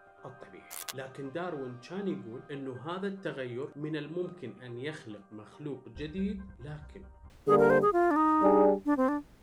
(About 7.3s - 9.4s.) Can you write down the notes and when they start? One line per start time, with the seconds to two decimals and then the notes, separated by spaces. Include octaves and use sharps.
7.47 D3 G3 A#3 G#4
7.59 A#4
7.70 C5
7.82 G#4
7.93 F4
8.11 D4
8.16 D#4
8.40 G3 D4 G#4
8.86 D4
8.97 C4
9.08 D4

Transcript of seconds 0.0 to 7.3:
الطبيعي. لكن داروين كان يقول إنه هذا التغير من الممكن أن يخلق مخلوق جديد لكن